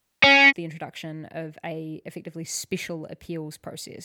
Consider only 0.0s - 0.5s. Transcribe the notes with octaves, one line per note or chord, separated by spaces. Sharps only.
C#4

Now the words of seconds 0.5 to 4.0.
the introduction of a effectively special appeals process.